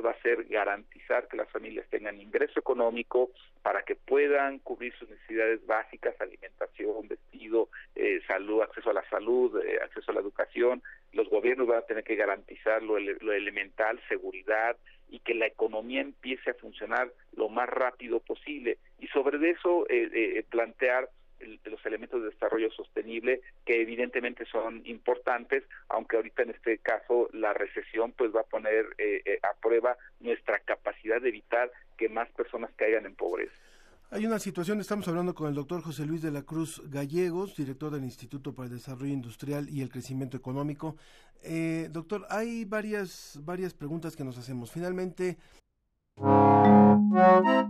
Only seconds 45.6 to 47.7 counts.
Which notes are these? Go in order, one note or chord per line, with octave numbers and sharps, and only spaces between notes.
G#2 C#3
G#3
F#3 F#4
C4 E4 A#5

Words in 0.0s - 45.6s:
va a ser garantizar que las familias tengan ingreso económico para que puedan cubrir sus necesidades básicas, alimentación, vestido, eh, salud, acceso a la salud, eh, acceso a la educación. Los gobiernos van a tener que garantizar lo, ele- lo elemental, seguridad, y que la economía empiece a funcionar lo más rápido posible. Y sobre eso eh, eh, plantear los elementos de desarrollo sostenible que evidentemente son importantes, aunque ahorita en este caso la recesión pues va a poner eh, eh, a prueba nuestra capacidad de evitar que más personas caigan en pobreza. Hay una situación, estamos hablando con el doctor José Luis de la Cruz Gallegos, director del Instituto para el Desarrollo Industrial y el Crecimiento Económico. Eh, doctor, hay varias, varias preguntas que nos hacemos. Finalmente,